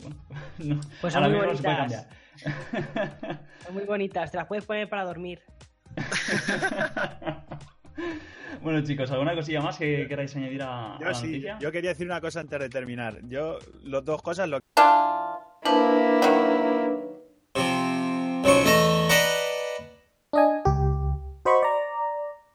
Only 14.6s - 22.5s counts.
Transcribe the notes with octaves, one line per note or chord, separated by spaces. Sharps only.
E3 D4 F4
F3 A#3 D4 E4 B4
D#3 F#3
C3 F3
B1 C#3 F3 F#3 C#6
E2 A3 D#5 A5 A#5
B4 D5 D#5 F#5 A5 A#5
D4 D#5 G#5
C#2 G4
F#4 C5 D#5 B5 C#6
D5 A#5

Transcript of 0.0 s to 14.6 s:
bueno, no, Pues son muy bonitas. Son muy bonitas, te las puedes poner para dormir. bueno chicos, ¿alguna cosilla más que queráis añadir a, a Yo la sí, noticia? yo quería decir una cosa antes de terminar. Yo, las dos cosas, lo